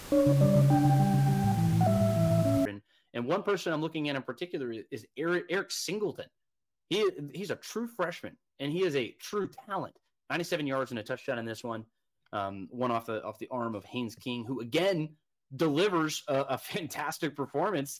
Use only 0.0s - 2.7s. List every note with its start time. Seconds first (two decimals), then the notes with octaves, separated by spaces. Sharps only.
0.12 D4 C#5
0.26 C#3
0.41 G3 D5
0.55 C#3
0.70 D4 G5
0.85 C#3
0.99 G3
1.14 C#3
1.28 G3
1.43 A2
1.57 E3
1.72 A2
1.81 F#5
1.86 G3 E5
2.01 A2
2.16 E3
2.31 A2
2.45 C#4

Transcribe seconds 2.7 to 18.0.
And and one person I'm looking at in particular is Eric, Eric Singleton. He he's a true freshman and he is a true talent. 97 yards and a touchdown in this one. Um, one off the off the arm of Haynes King, who again delivers a, a fantastic performance.